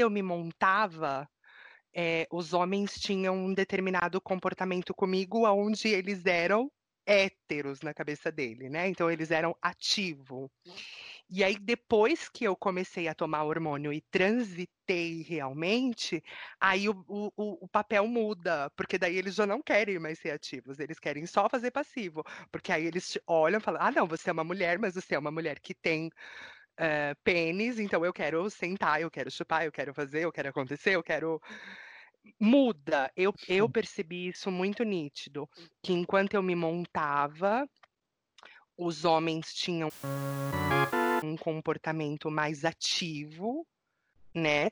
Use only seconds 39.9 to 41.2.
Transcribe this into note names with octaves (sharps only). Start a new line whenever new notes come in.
C#3
F#2 D3 B5
C#3 F4 G#4 G#5 C6 D6
B3 F4 A4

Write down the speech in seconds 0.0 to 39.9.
eu me montava, é, os homens tinham um determinado comportamento comigo, onde eles eram héteros na cabeça dele, né? Então eles eram ativo. E aí depois que eu comecei a tomar hormônio e transitei realmente, aí o, o, o, papel muda, porque daí eles já não querem mais ser ativos, eles querem só fazer passivo, porque aí eles olham e falam, ah não, você é uma mulher, mas você é uma mulher que tem uh, pênis, então eu quero sentar, eu quero chupar, eu quero fazer, eu quero acontecer, eu quero muda. Eu, eu percebi isso muito nítido, que enquanto eu me montava, os homens tinham